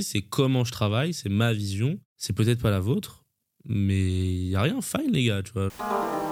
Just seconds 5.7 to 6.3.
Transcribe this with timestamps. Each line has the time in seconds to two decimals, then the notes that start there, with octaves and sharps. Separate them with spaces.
5.79 G#3 A#3
5.90 G3 A3
6.02 E3
6.12 D#3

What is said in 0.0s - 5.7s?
C'est comment je travaille. C'est ma vision. C'est peut-être pas la vôtre. Mais il y a rien fine, les gars, tu vois.